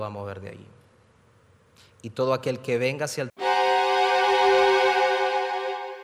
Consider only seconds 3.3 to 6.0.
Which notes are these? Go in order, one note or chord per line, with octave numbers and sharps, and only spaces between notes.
G4 C5 F#5 G#5 A#5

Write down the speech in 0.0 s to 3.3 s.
va a mover de allí. Y todo aquel que venga hacia el